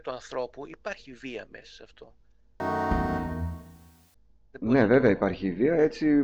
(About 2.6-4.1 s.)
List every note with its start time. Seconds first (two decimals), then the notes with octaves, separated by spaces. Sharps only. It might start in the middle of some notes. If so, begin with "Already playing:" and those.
Already playing: F#2 D#3 A3 D#4 F#4
2.91 E2